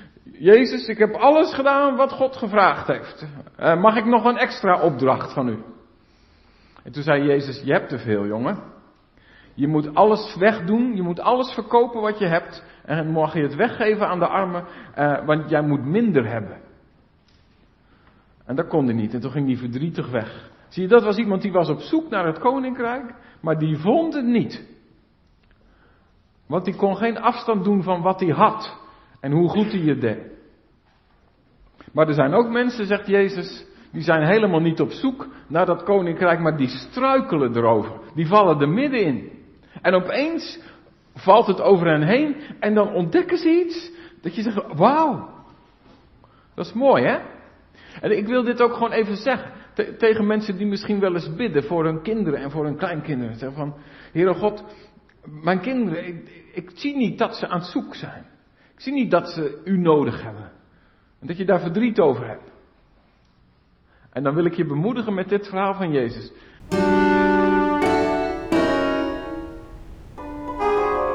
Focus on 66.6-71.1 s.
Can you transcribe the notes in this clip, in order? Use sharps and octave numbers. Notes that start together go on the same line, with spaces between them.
G3 D4 F#4
E4 F#4 A4 F#5
C#4 D#4 E4 F#4 A#4
D4 B4
B4
A#3 G4 G#4
G3 F#4 C5
D5